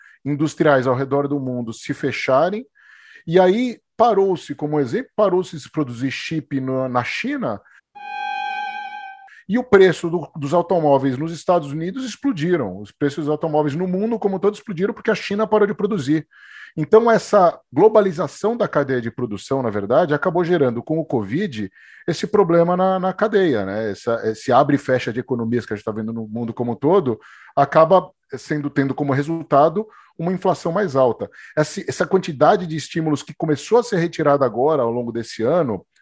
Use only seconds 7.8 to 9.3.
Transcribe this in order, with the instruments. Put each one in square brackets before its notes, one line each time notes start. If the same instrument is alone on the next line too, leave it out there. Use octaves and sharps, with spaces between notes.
[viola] G5 G#5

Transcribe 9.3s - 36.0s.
e o preço do, dos automóveis nos Estados Unidos explodiram. Os preços dos automóveis no mundo, como todo, explodiram porque a China parou de produzir. Então, essa globalização da cadeia de produção, na verdade, acabou gerando com o Covid esse problema na, na cadeia. Né? Essa, esse abre e fecha de economias que a gente está vendo no mundo como um todo acaba sendo tendo como resultado uma inflação mais alta. Essa, essa quantidade de estímulos que começou a ser retirada agora ao longo desse ano,